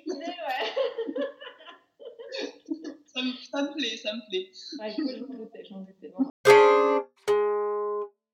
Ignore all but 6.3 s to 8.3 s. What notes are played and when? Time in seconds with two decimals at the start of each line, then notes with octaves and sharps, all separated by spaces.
6.45 C#4 D4 G#4 C5
7.28 G#3